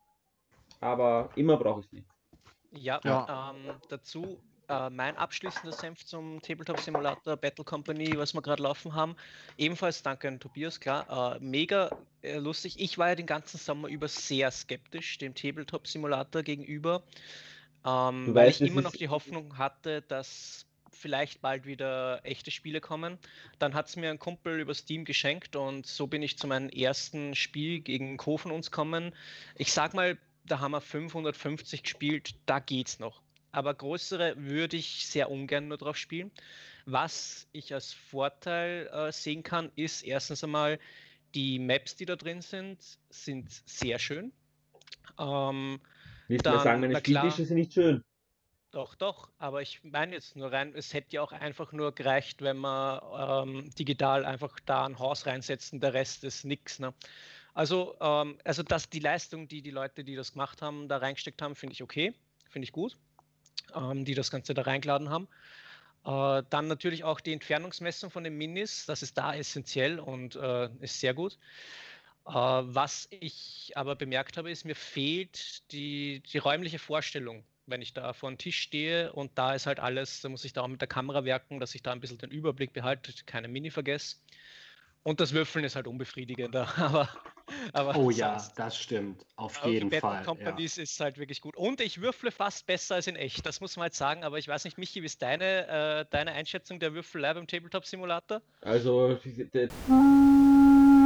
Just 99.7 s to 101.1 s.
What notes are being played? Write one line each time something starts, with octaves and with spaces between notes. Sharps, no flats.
C4
C#4